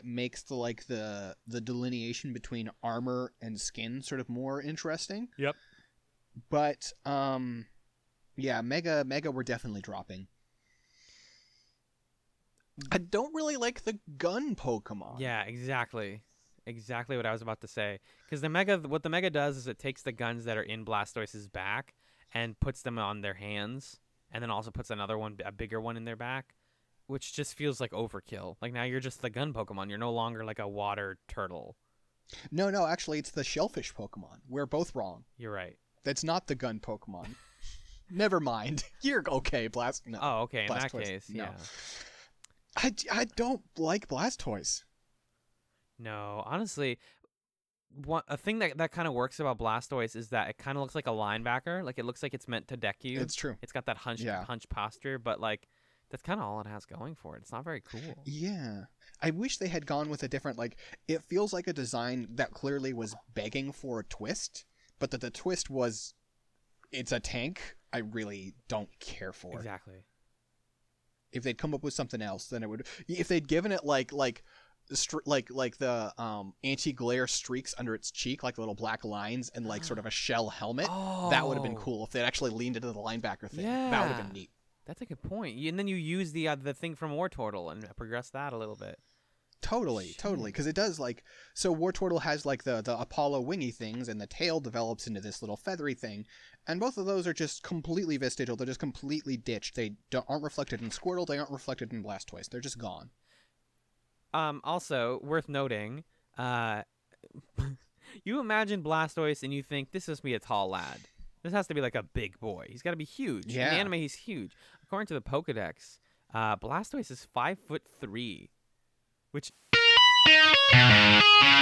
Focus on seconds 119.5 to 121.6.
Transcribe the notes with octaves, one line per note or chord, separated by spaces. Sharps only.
A#4
B5
D#4
C#5
B2
G#2
G#4
C#3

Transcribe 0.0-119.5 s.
makes the like the the delineation between armor and skin sort of more interesting. Yep. But um, yeah, mega mega we're definitely dropping. I don't really like the gun Pokemon. Yeah, exactly. Exactly what I was about to say. Because the mega, what the mega does is it takes the guns that are in Blastoise's back and puts them on their hands, and then also puts another one, a bigger one, in their back, which just feels like overkill. Like now you're just the gun Pokemon. You're no longer like a water turtle. No, no, actually, it's the shellfish Pokemon. We're both wrong. You're right. That's not the gun Pokemon. Never mind. You're okay, Blast. No. Oh, okay. In that case, no. yeah. I, I don't like Blastoise. No, honestly, one a thing that that kind of works about Blastoise is that it kind of looks like a linebacker. Like it looks like it's meant to deck you. It's true. It's got that hunch Yeah. hunch posture, but like that's kind of all it has going for it. It's not very cool. Yeah. I wish they had gone with a different, like, it feels like a design that clearly was begging for a twist, but that the twist was it's a tank. I really don't care for. Exactly. If they'd come up with something else, then it would. If they'd given it like like like like the um, anti-glare streaks under its cheek, like little black lines, and like sort of a shell helmet, that would have been Oh. cool. If they'd actually leaned into the linebacker thing, that would have been neat. That's a good point. And then you use the uh, the thing from Wartortle and progress that a little bit. Totally, totally, because it does like so. Wartortle has like the the Apollo wingy things, and the tail develops into this little feathery thing, and both of those are just completely vestigial. They're just completely ditched. They don't, aren't reflected in Squirtle. They aren't reflected in Blastoise. They're just gone. Um, also worth noting, uh, you imagine Blastoise and you think this must be a tall lad. This has to be like a big boy. He's got to be huge. In Yeah. the anime, he's huge. According to the Pokedex, uh, Blastoise is five foot three, which